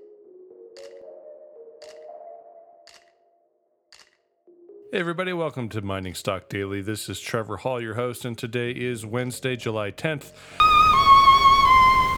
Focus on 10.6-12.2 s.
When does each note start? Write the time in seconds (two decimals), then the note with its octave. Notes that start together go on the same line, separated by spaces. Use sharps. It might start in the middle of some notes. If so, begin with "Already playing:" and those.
Already playing: D#6
10.96 C#6
11.68 C6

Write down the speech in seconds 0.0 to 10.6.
Hey everybody, welcome to Mining Stock Daily. This is Trevor Hall, your host, and today is Wednesday, July 10th.